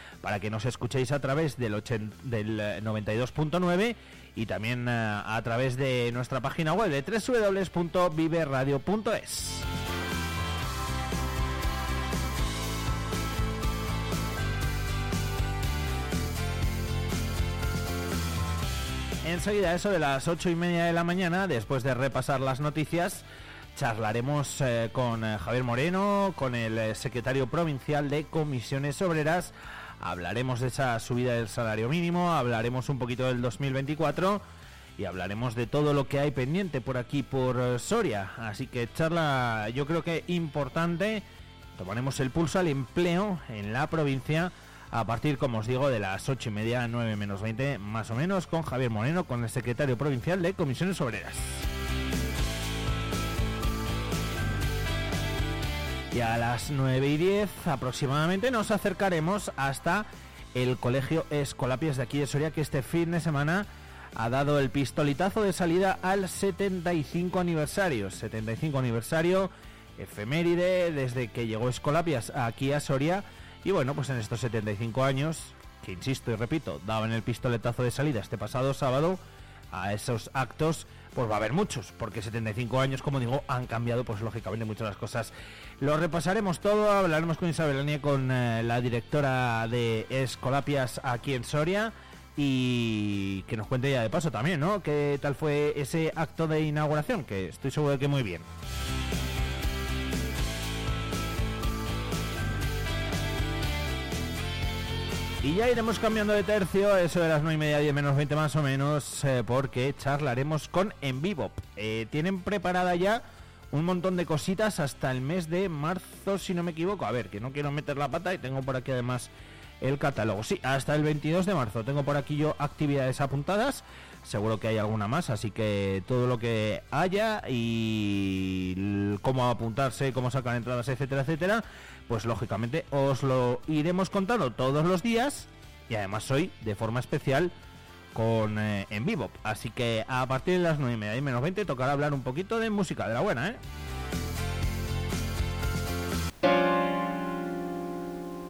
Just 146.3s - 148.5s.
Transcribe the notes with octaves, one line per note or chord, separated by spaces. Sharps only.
F3 G3 C#4 D4 F4